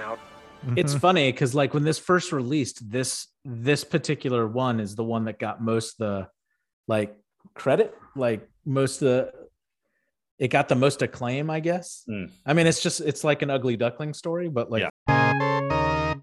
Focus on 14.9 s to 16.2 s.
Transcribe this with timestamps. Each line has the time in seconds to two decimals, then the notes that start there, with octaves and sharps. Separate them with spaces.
15.08 A#2 C#3 C5 D#5 G#5
15.40 A4 C5 C#5
15.70 D#2 A#4 D#5